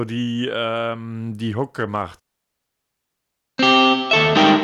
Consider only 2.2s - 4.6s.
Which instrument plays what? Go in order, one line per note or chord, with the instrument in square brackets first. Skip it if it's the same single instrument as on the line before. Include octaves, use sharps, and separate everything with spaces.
[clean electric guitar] C4 G4
D#2 A4 E5
G3 G#3 D#4 A#4 G5